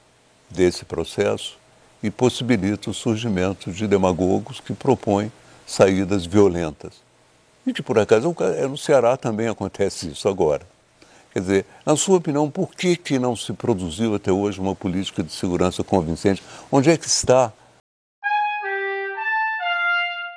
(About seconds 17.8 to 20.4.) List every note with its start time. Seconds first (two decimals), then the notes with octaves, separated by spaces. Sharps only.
18.24 G#5
18.62 G4
19.16 A5
19.60 F5